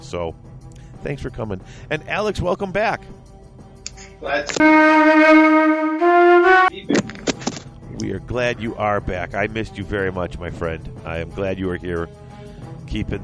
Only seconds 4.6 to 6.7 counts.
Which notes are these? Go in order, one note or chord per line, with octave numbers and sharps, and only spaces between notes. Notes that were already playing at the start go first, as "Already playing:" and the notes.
Already playing: D#4
F4
F#4